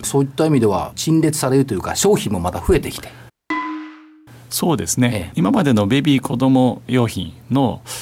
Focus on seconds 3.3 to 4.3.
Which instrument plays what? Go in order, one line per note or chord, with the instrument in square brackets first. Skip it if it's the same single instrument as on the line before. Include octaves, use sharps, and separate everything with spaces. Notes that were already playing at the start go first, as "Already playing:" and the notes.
[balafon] D#4